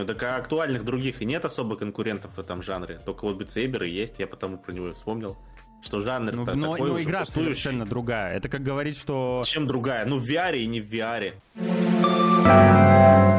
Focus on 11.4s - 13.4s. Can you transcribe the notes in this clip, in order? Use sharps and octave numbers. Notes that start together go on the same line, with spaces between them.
F3 F#3 A3
D6
G2 C#3 F#3 A#3 B3 F#4 E5 G5
C5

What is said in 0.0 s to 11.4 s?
Так а актуальных других и нет особо конкурентов в этом жанре. Только вот битсейберы есть, я потому про него вспомнил. Что жанр ну, но, такой но игра совершенно другая. Это как говорить, что... Чем другая? Ну, в VR и не в VR.